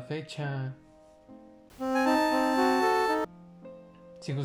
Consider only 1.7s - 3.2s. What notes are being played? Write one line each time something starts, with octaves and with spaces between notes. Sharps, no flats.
C4
G#5
D#4 A5
C4
F#4
A4
D#4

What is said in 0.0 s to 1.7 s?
fecha